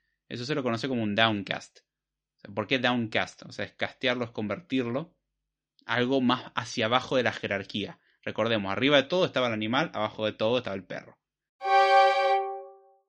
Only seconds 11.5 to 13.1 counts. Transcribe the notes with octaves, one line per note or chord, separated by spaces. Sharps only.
G4 C#5 G5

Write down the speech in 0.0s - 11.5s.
Eso se lo conoce como un downcast. ¿Por qué downcast? O sea, es castearlo, es convertirlo algo más hacia abajo de la jerarquía. Recordemos, arriba de todo estaba el animal, abajo de todo estaba el perro.